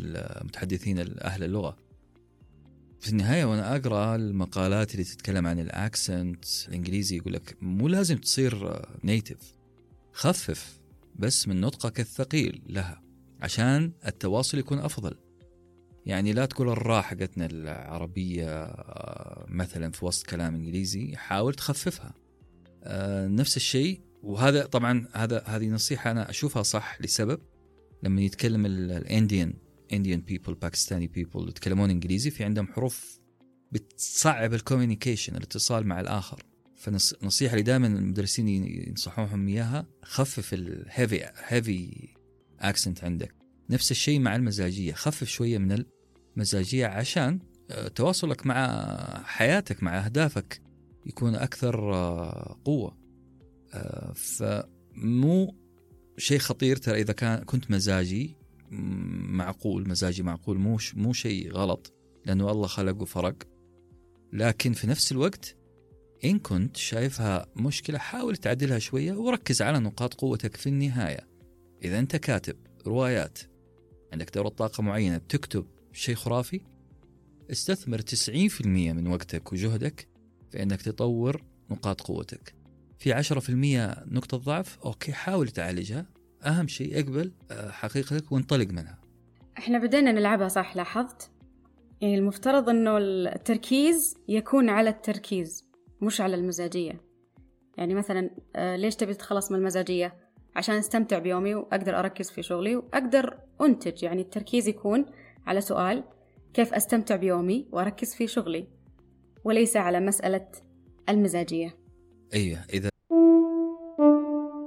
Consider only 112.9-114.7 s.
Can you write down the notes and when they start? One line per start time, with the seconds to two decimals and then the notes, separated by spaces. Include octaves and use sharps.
113.11 E4
113.99 D4